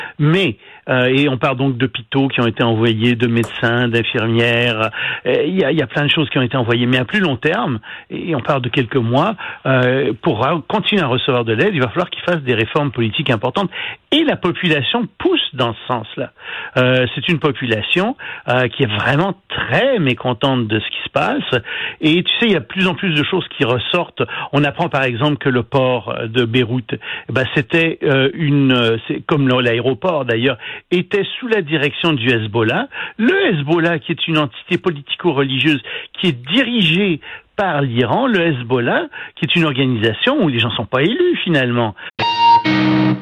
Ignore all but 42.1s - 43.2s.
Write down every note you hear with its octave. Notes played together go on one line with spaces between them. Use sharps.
A2 A#5
C2 D#4